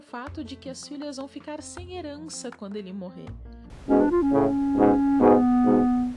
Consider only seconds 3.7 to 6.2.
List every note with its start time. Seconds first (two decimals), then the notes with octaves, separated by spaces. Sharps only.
3.89 G#2 B2 C#4
4.00 D4
4.11 F4
4.22 C#4
4.32 A2 C#3
4.76 G#2 B2
5.20 G#2 B2 B3
5.64 G#2 B2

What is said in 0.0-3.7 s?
fato de que as filhas vão ficar sem herança quando ele morrer.